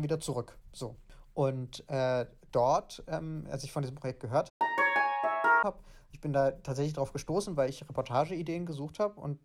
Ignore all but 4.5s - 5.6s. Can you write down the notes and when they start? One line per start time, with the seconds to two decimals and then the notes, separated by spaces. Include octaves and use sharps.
4.61 A#5
4.78 C#5
4.96 G#5
5.23 E5
5.44 A#4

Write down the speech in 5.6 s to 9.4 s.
habe, ich bin da tatsächlich drauf gestoßen, weil ich Reportageideen gesucht habe und